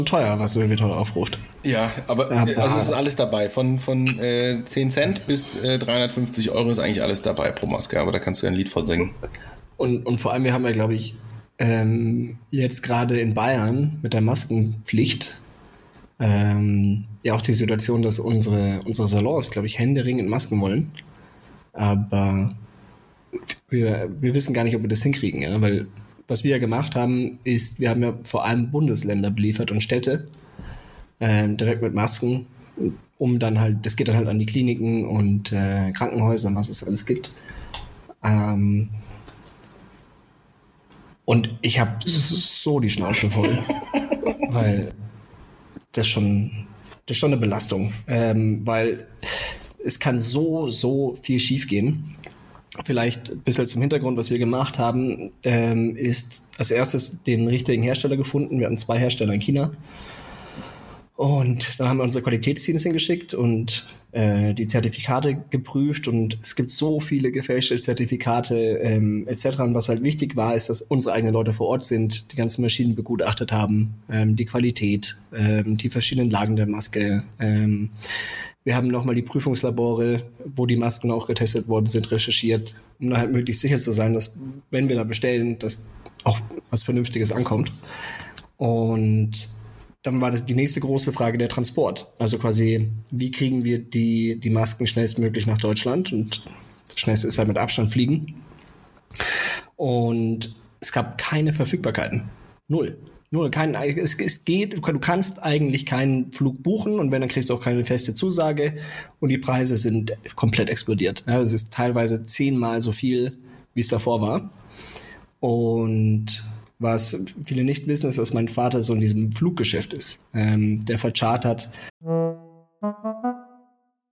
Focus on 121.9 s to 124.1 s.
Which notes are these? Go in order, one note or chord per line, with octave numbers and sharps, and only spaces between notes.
E3
G#3
A3
B3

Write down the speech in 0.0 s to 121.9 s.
teuer, was Louis Vuitton aufruft. Ja, aber ja, also es ist alles dabei. Von, von äh, 10 Cent bis äh, 350 Euro ist eigentlich alles dabei pro Maske. Aber da kannst du ja ein Lied von singen. Und, und vor allem, wir haben ja, glaube ich, ähm, jetzt gerade in Bayern mit der Maskenpflicht ähm, ja auch die Situation, dass unsere, unsere Salons, glaube ich, händeringend Masken wollen. Aber wir, wir wissen gar nicht, ob wir das hinkriegen, ja? weil was wir ja gemacht haben, ist, wir haben ja vor allem Bundesländer beliefert und Städte ähm, direkt mit Masken, um dann halt, das geht dann halt an die Kliniken und äh, Krankenhäuser, was es alles gibt. Ähm, und ich habe so die Schnauze voll, weil das schon, das ist schon eine Belastung, ähm, weil es kann so, so viel schiefgehen. Vielleicht ein bisschen zum Hintergrund, was wir gemacht haben, ähm, ist als erstes den richtigen Hersteller gefunden. Wir hatten zwei Hersteller in China. Und dann haben wir unsere Qualitätsteams hingeschickt und äh, die Zertifikate geprüft und es gibt so viele gefälschte Zertifikate ähm, etc. Und was halt wichtig war, ist, dass unsere eigenen Leute vor Ort sind, die ganzen Maschinen begutachtet haben, ähm, die Qualität, ähm, die verschiedenen Lagen der Maske. Ähm, wir haben nochmal die Prüfungslabore, wo die Masken auch getestet worden sind, recherchiert, um halt möglichst sicher zu sein, dass, wenn wir da bestellen, dass auch was Vernünftiges ankommt. Und dann war das die nächste große Frage der Transport. Also quasi, wie kriegen wir die, die Masken schnellstmöglich nach Deutschland? Und das schnellste ist halt mit Abstand fliegen. Und es gab keine Verfügbarkeiten. Null. Nur kein, es, es geht, du kannst eigentlich keinen Flug buchen und wenn, dann kriegst du auch keine feste Zusage und die Preise sind komplett explodiert. Ja, es ist teilweise zehnmal so viel, wie es davor war. Und was viele nicht wissen, ist, dass mein Vater so in diesem Fluggeschäft ist. Ähm, der verchartert